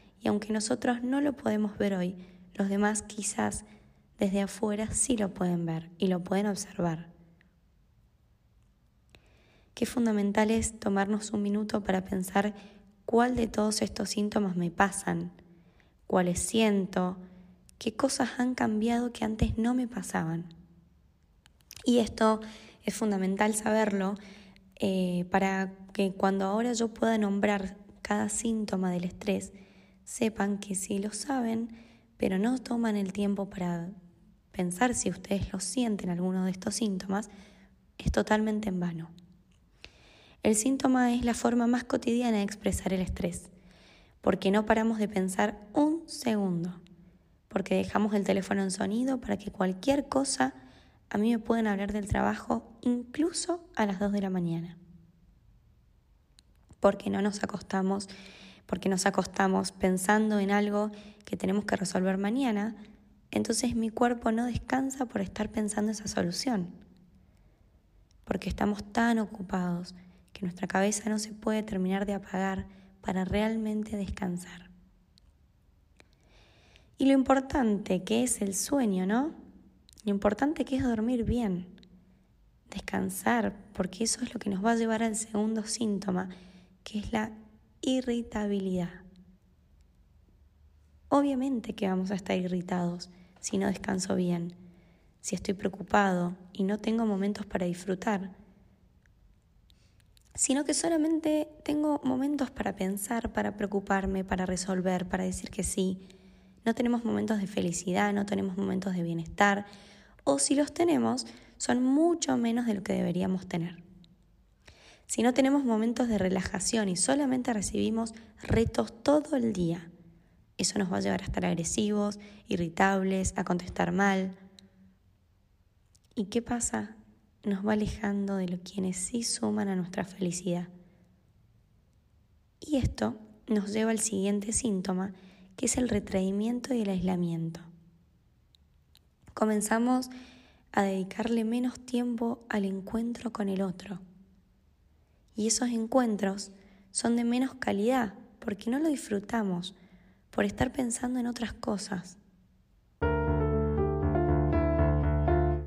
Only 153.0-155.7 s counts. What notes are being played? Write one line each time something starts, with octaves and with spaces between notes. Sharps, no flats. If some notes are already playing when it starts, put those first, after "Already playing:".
D2 A#4
D2
A4
A3
D2 G4
D2
F4
D2
D2 E4
D2
D2
D2 F4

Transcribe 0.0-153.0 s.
y aunque nosotros no lo podemos ver hoy, los demás quizás desde afuera sí lo pueden ver y lo pueden observar. Qué fundamental es tomarnos un minuto para pensar cuál de todos estos síntomas me pasan, cuáles siento, qué cosas han cambiado que antes no me pasaban. Y esto es fundamental saberlo eh, para que cuando ahora yo pueda nombrar cada síntoma del estrés, sepan que si lo saben, pero no toman el tiempo para pensar si ustedes lo sienten alguno de estos síntomas, es totalmente en vano. El síntoma es la forma más cotidiana de expresar el estrés, porque no paramos de pensar un segundo, porque dejamos el teléfono en sonido para que cualquier cosa a mí me puedan hablar del trabajo incluso a las 2 de la mañana. Porque no nos acostamos, porque nos acostamos pensando en algo que tenemos que resolver mañana, entonces mi cuerpo no descansa por estar pensando esa solución. Porque estamos tan ocupados que nuestra cabeza no se puede terminar de apagar para realmente descansar. Y lo importante que es el sueño, ¿no? Lo importante que es dormir bien, descansar, porque eso es lo que nos va a llevar al segundo síntoma, que es la irritabilidad. Obviamente que vamos a estar irritados si no descanso bien, si estoy preocupado y no tengo momentos para disfrutar sino que solamente tengo momentos para pensar, para preocuparme, para resolver, para decir que sí. No tenemos momentos de felicidad, no tenemos momentos de bienestar, o si los tenemos, son mucho menos de lo que deberíamos tener. Si no tenemos momentos de relajación y solamente recibimos retos todo el día, eso nos va a llevar a estar agresivos, irritables, a contestar mal. ¿Y qué pasa nos va alejando de lo quienes sí suman a nuestra felicidad. Y esto nos lleva al siguiente síntoma, que es el retraimiento y el aislamiento. Comenzamos a dedicarle menos tiempo al encuentro con el otro. Y esos encuentros son de menos calidad porque no lo disfrutamos por estar pensando en otras cosas.